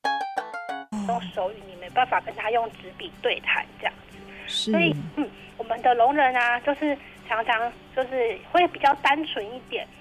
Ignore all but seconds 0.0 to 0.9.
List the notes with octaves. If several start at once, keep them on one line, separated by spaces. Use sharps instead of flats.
C#3 G#5
G5
E3 A3 G5
F5
C#3 F#5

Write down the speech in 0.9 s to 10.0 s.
用手语，你没办法跟他用纸笔对谈这样子。所以，嗯，我们的聋人啊，就是。常常就是会比较单纯一点，